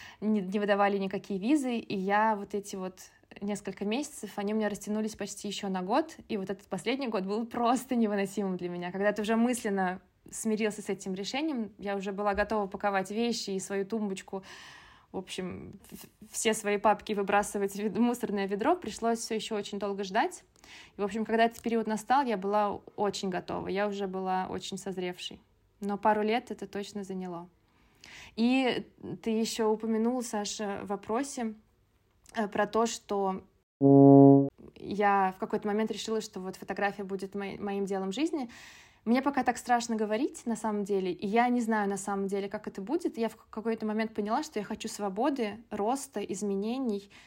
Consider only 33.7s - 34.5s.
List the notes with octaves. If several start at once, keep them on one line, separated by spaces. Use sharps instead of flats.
C#3